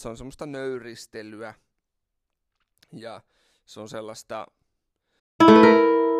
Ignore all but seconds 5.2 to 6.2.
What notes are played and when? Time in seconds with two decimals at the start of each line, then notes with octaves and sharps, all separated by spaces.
5.40 E4
5.48 A3
5.56 B4
5.63 A#4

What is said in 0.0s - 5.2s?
se on semmoista nöyristelyä. Ja se on sellaista,